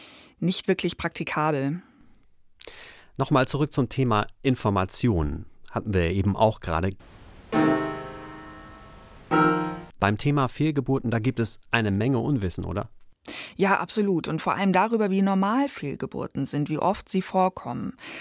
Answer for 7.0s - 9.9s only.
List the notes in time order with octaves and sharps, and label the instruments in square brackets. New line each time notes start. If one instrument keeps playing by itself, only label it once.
[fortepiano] G#2 C3 D#3 A3
D#3 F3 A#4 E6